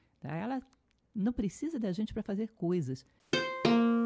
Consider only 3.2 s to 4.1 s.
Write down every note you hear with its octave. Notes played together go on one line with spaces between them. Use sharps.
C5
A#3